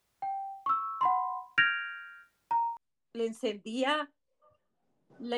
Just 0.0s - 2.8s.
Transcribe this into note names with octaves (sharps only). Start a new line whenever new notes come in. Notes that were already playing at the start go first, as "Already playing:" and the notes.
G5
C#6 E6
F#5 B5 C6
F6 G6 G#6 A#6 D7 F7
A#5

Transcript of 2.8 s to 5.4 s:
le encendía la